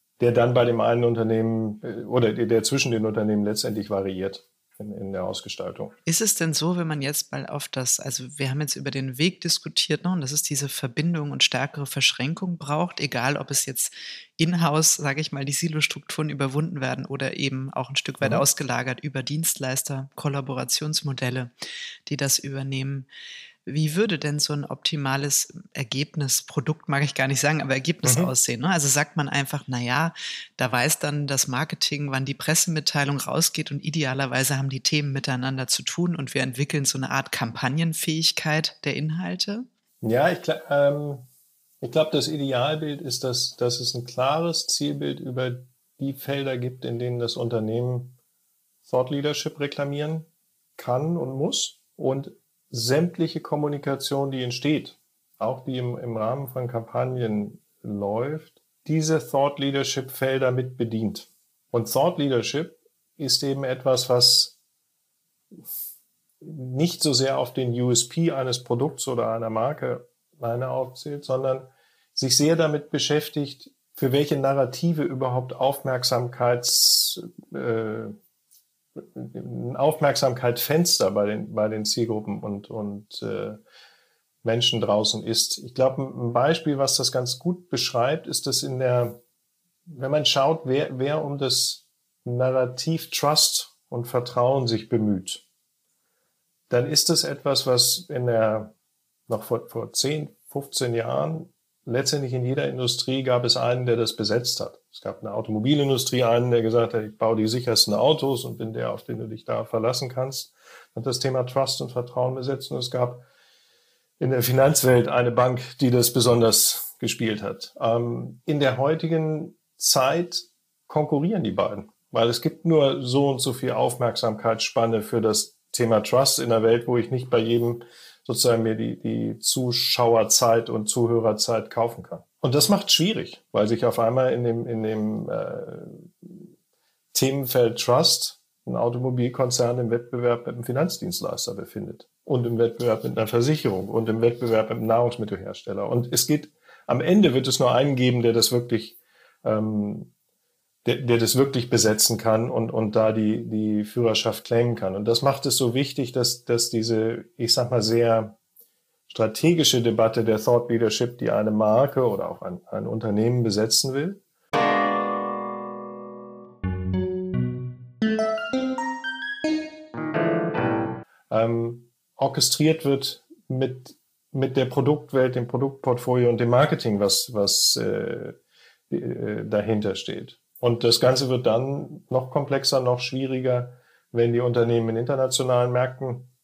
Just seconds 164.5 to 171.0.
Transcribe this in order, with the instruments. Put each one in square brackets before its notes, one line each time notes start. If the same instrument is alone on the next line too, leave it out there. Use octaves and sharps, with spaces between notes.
[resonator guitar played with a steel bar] B2 G#3 A#3 B3 D4
[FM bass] F#2
F#3
B2
[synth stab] A3
E5
F6
C4
A#5
G6
G#6
D#4
[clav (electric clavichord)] A#2 D#3
D3 E3 F3 G#3 A3
B1 A2 G3 A#3 B4 A5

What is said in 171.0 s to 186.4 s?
ähm, orchestriert wird mit, mit der Produktwelt, dem Produktportfolio und dem Marketing, was, was äh, äh, dahinter steht. Und das Ganze wird dann noch komplexer, noch schwieriger, wenn die Unternehmen in internationalen Märkten